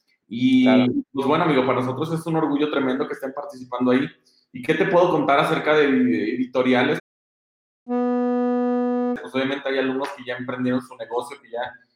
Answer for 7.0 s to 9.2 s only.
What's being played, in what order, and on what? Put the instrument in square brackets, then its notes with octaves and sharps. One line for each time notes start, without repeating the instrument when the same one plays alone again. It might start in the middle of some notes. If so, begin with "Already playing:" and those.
[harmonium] B3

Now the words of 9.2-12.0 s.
Pues obviamente hay alumnos que ya emprendieron su negocio, que ya